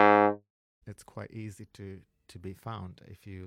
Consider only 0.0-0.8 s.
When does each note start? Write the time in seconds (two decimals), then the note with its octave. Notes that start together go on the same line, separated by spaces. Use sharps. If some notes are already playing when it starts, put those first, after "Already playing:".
Already playing: G#2